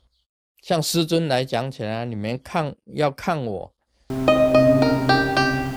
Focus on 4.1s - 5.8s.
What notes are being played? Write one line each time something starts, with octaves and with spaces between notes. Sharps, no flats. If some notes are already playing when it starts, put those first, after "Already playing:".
Already playing: C3
D#5
C3 D#5
C#3
C3
C#3 A#4
C3
C#3 G4
C3 G4